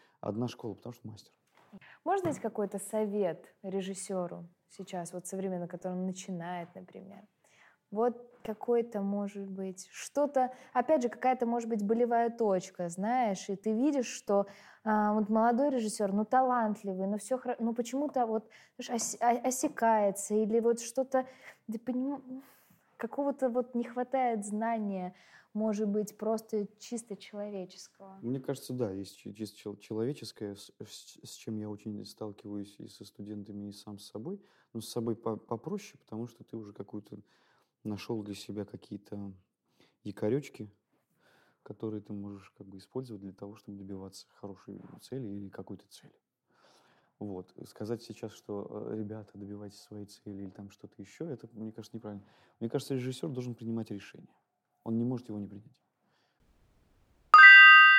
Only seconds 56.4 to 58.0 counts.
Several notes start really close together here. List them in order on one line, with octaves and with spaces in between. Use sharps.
D#6 G6 B6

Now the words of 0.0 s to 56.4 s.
одна школа, потому что мастер. Можешь дать какой-то совет режиссеру сейчас, вот современно, который он начинает, например? Вот какой-то, может быть, что-то, опять же, какая-то, может быть, болевая точка, знаешь, и ты видишь, что а, вот молодой режиссер, ну, талантливый, но все, ну, почему-то вот ос- осекается, или вот что-то, ты поним- какого-то вот не хватает знания, может быть, просто чисто человеческого. Мне кажется, да, есть чи- чисто чел- человеческое, с, чем я очень сталкиваюсь и со студентами, и сам с собой. Но с собой по- попроще, потому что ты уже какую-то нашел для себя какие-то якоречки, которые ты можешь как бы использовать для того, чтобы добиваться хорошей цели или какой-то цели. Вот. Сказать сейчас, что э, ребята, добивайтесь своей цели или там что-то еще, это, мне кажется, неправильно. Мне кажется, режиссер должен принимать решение. Он не может его не принять.